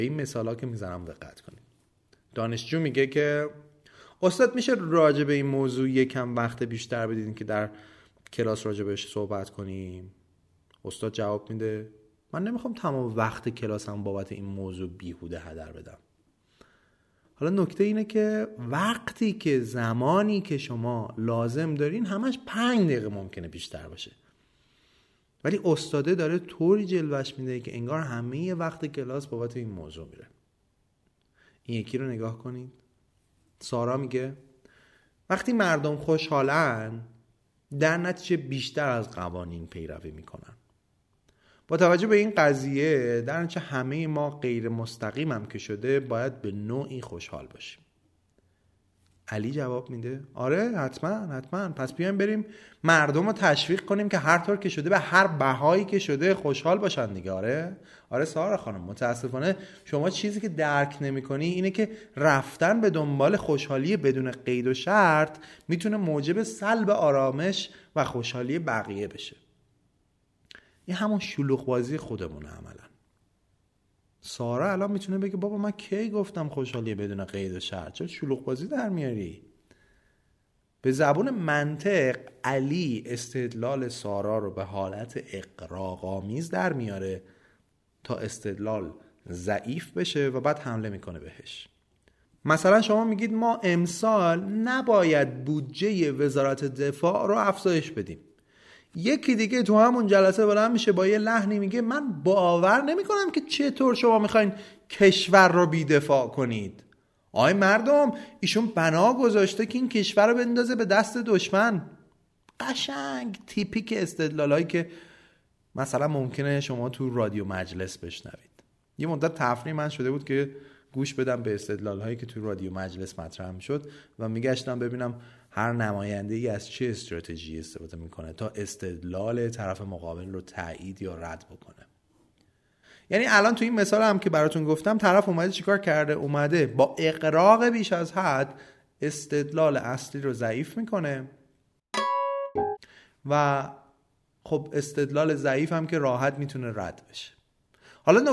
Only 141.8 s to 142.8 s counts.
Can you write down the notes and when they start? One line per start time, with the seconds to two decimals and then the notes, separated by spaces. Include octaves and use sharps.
141.94 C#5 B5
142.55 G#4 G5 G#5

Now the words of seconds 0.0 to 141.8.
این مثال ها که می‌زنم دقت کنید. دانشجو میگه که استاد میشه راجع به این موضوع یکم وقت بیشتر بدید که در کلاس راجع بهش صحبت کنیم. استاد جواب میده من نمی‌خوام تمام وقت کلاسم بابت این موضوع بیهوده هدر بدم. حالا نکته اینه که وقتی که زمانی که شما لازم دارین همش پنج دقیقه ممکنه بیشتر باشه. ولی استاده داره طوری جلوش میده که انگار همه وقت کلاس بابت این موضوع میره. این یکی رو نگاه کنید. سارا میگه وقتی مردم خوشحالن در نتیجه بیشتر از قوانین پیروی می‌کنن. با توجه به این قضیه در نتیجه همه ما غیر مستقیم هم که شده باید به نوعی خوشحال باشیم. علی جواب میده. آره حتما حتما. پس بیایم بریم مردم رو تشویق کنیم که هر طور که شده به هر بهایی که شده خوشحال باشن دیگه. آره آره سارا خانم متاسفانه شما چیزی که درک نمی‌کنی اینه که رفتن به دنبال خوشحالی بدون قید و شرط می‌تونه موجب سلب آرامش و خوشحالی بقیه بشه. این همون شلوغ بازی خودمونه عملا. سارا الان می‌تونه بگه بابا من کی گفتم خوشحالی بدون قید و شرط؟ چرا شلوغ بازی در میاری؟ به زبون منطق علی استدلال سارا رو به حالت اقراقامیز در میاره تا استدلال ضعیف بشه و بعد حمله می‌کنه بهش. مثلا شما میگید ما امسال نباید بودجه وزارت دفاع رو افزایش بدیم. یکی دیگه تو همون جلسه بلند میشه با یه لحنی میگه من باور نمی‌کنم که چطور شما می‌خواین کشور رو بیدفاع کنید. آی مردم ایشون بنا گذاشته که این کشور رو بندازه به دست دشمن. قشنگ تیپیک استدلالایی که مثلا ممکنه شما تو رادیو مجلس بشنوید. یه مدت تفریح من شده بود که گوش بدم به استدلال هایی که تو رادیو مجلس مطرح شد و میگشتم ببینم هر نماینده ای از چه استراتژی استفاده می‌کنه تا استدلال طرف مقابل رو تایید یا رد بکنه. یعنی الان تو این مثال هم که براتون گفتم طرف اومده چیکار کرده؟ اومده با اقراق بیش از حد استدلال اصلی رو ضعیف می‌کنه